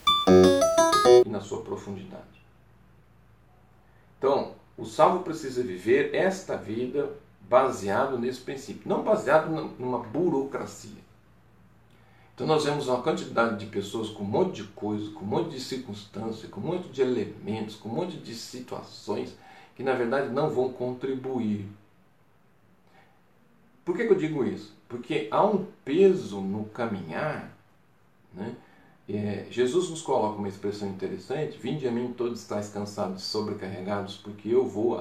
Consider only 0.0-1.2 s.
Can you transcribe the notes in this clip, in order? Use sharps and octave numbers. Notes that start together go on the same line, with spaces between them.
D6
F#2
C#4
E5
E4
G#4
B2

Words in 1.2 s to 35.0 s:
e na sua profundidade. Então, o salvo precisa viver esta vida baseado nesse princípio, não baseado numa burocracia. Então nós vemos uma quantidade de pessoas com um monte de coisas, com um monte de circunstâncias, com um monte de elementos, com um monte de situações que na verdade não vão contribuir. Por que, que eu digo isso? Porque há um peso no caminhar. Né? É, Jesus nos coloca uma expressão interessante: Vinde a mim todos estáis cansados e sobrecarregados, porque eu vou